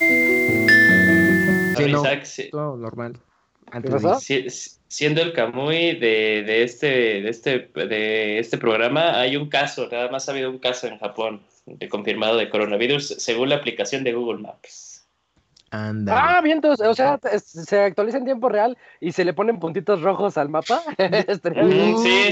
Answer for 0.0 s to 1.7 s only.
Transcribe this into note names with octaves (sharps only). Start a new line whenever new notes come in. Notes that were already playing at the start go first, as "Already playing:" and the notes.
Already playing: E4 C7
B3
F#4
A2
B3 A6
F#2
E3
F#3
F#3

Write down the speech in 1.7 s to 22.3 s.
sí, no, todo normal. Siendo el Camuy de, de, este, de, este, de este programa, hay un caso, nada más ha habido un caso en Japón de confirmado de coronavirus según la aplicación de Google Maps. Ah, bien, o sea, se actualiza en tiempo real y se le ponen puntitos rojos al mapa. Mm, sí,